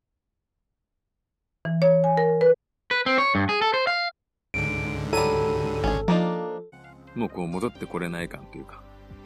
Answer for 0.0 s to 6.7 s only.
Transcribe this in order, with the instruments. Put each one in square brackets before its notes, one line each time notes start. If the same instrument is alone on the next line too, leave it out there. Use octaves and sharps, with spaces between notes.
[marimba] E3
C#5
G#5
A#4
B4
[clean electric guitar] B4
C4
C#5
G2
G#4
A4
C5
F5
[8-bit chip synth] C#2 G#2 D3 [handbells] D7
[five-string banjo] F#3 G3 [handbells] A4 [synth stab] D#7
[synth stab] G#1 [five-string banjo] C#4 G#4
[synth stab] F3 [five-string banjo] A#3 D4 D#4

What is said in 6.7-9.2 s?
もうこう戻ってこれない感というか、